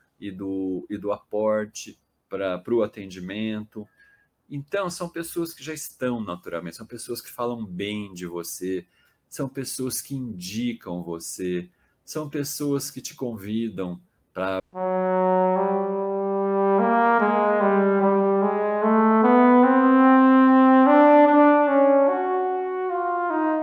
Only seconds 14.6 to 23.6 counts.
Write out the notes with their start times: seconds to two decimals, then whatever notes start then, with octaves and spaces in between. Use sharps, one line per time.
14.75 F#3
15.57 G3
16.79 A#3
17.20 G#3
17.61 G3
18.01 G3
18.42 G#3
18.83 A3
19.23 B3
19.64 C4
20.87 D4
21.27 D4
21.68 C#4
22.09 F#4
22.90 F4
23.31 D#4